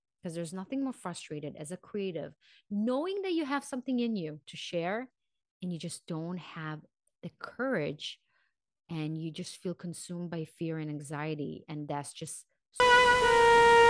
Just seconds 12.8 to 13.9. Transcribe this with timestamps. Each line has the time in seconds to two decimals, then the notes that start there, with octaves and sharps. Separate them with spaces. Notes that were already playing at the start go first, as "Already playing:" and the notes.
Already playing: B4
13.27 A#4